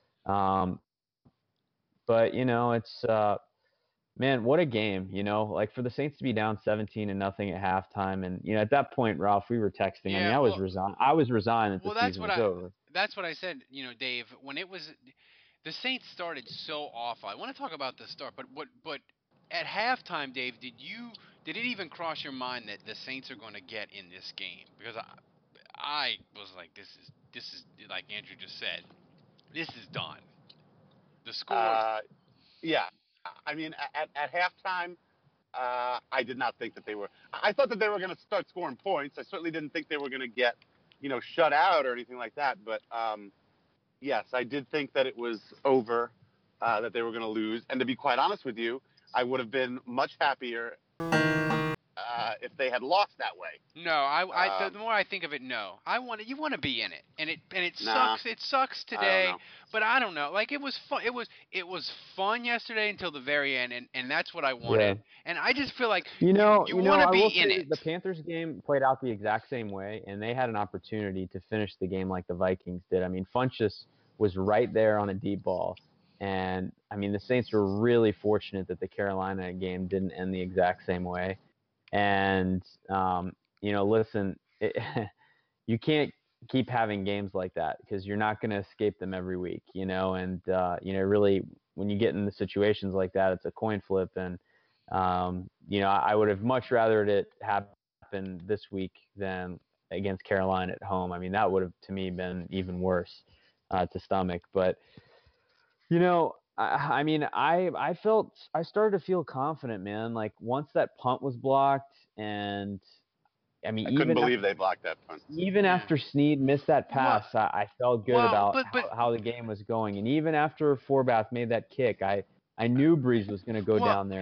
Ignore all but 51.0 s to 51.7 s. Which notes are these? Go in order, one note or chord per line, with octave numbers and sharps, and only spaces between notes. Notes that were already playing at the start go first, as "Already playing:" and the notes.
Already playing: E3
D#3
D#3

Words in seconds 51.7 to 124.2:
uh, if they had lost that way. No, I, I Um, the more I think of it, no. I want you want to be in it, and it and it Nah. sucks. It sucks I don't today, know. but I don't know. Like it was fun. It was it was fun yesterday until the very end, and and that's what I wanted. Yeah. And I just feel like You know, you, you know, want to be will in say it. The Panthers game played out the exact same way, and they had an opportunity to finish the game like the Vikings did. I mean, Funchess was right there on a deep ball, and I mean, the Saints were really fortunate that the Carolina game didn't end the exact same way. And um, you know, listen, it, you can't keep having games like that because you're not going to escape them every week, you know. And uh, you know, really, when you get into situations like that, it's a coin flip, and um, you know, I would have much rather it happen this week than against Carolina at home. I mean, that would have to me been even worse uh, to stomach. But you know, I, I mean, I I felt I started to feel confident, man. Like once that punt was blocked, and I mean, I even couldn't believe after, they blocked that punt. even after Snead missed that pass, I, I felt good Well, about but- but- how, how the game was going. And even after Forbath made that kick, I I knew Brees was going to go well, down there.